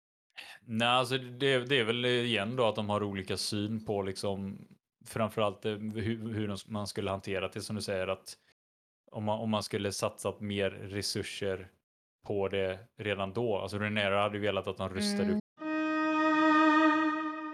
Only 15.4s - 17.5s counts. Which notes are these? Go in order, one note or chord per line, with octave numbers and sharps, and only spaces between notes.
D#4 D#5